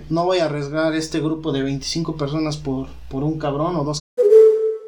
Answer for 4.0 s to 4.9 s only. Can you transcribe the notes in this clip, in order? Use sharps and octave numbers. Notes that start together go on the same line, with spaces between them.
B4
G#4
A4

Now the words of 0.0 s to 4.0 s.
no voy a arriesgar este grupo de 25 personas por, por un cabrón o dos